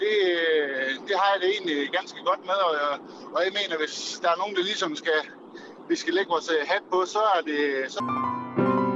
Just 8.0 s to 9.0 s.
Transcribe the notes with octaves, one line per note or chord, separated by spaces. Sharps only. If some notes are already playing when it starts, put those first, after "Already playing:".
Already playing: B2 B3 C6
D6
C6
B5
B2 G3 C4
C6
B5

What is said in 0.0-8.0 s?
det, øh, det har jeg det egentlig ganske godt med, og, og jeg mener, hvis der er nogen, der ligesom skal, vi skal lægge vores øh, hat på, så er det, så